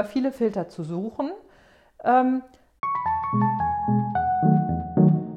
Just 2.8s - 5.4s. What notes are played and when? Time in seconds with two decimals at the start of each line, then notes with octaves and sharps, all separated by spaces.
2.83 C#6
2.95 B5
3.05 E2 A5
3.24 C#6
3.33 B2 G#3
3.42 A5
3.60 E2 G#5
3.88 B2 G#3
4.15 E2 F#5
4.43 D#3 F#3 A3
4.69 E2
4.97 D#3 F#3 A3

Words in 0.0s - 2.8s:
viele Filter zu suchen. Ähm,